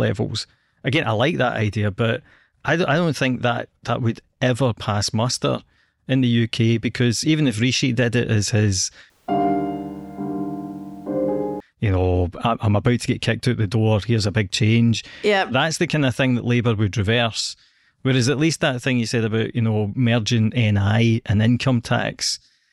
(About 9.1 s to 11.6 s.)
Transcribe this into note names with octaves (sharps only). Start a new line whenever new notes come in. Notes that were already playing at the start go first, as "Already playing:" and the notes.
D#2 D3 G3 D4 F5
D#2 D3 G3 D4
D#2 D3 G3 D4 C5
G#4